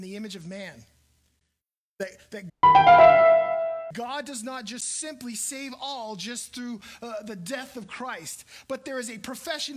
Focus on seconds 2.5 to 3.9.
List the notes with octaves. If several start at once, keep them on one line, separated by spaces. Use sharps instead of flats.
B5
G5
F5
E5